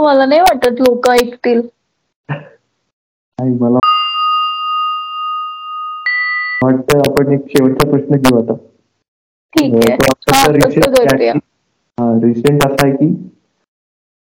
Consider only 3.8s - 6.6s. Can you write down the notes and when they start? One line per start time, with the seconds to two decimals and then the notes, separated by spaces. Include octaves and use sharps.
3.83 D#6
6.06 B6